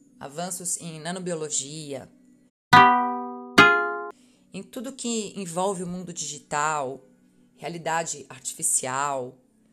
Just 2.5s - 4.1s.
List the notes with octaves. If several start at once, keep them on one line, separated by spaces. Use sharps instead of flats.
B3 G4
F4 G#4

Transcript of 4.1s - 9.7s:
em tudo que envolve o mundo digital, realidade artificial,